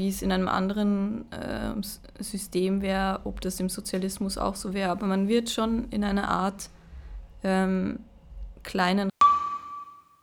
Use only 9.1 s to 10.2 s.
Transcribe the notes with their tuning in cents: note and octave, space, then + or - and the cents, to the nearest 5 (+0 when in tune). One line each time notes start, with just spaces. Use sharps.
D6 -25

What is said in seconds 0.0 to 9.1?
wie es in einem anderen äh, System wäre, ob das im Sozialismus auch so wäre, aber man wird schon in einer Art ähm, kleinen